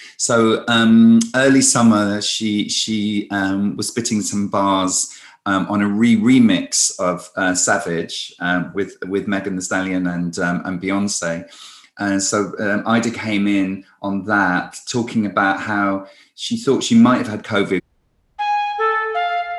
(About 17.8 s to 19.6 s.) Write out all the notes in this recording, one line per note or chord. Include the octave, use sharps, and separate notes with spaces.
G#5
A4
F5